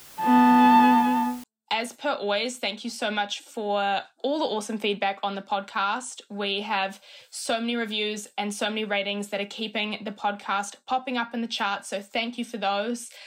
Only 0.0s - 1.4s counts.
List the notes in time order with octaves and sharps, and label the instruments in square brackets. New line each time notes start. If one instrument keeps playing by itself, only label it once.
[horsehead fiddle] B3 A5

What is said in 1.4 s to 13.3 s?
As per always, thank you so much for all the awesome feedback on the podcast. We have so many reviews and so many ratings that are keeping the podcast popping up in the charts. So thank you for those.